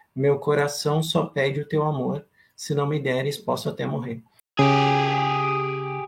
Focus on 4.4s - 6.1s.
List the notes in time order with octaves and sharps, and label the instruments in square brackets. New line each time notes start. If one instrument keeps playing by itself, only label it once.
[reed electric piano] C#3 [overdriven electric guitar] G4 G#4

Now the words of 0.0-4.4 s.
meu coração só pede o teu amor, se não me deres, posso até morrer.